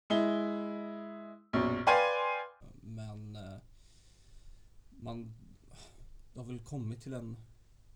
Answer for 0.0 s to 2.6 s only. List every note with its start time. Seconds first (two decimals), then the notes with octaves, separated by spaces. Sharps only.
0.10 G#3 E4 G7
1.53 A#1 F#2 B2
1.87 B4 D5 F5 G5 G#5 C6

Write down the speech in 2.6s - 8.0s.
men man det har väl kommit till en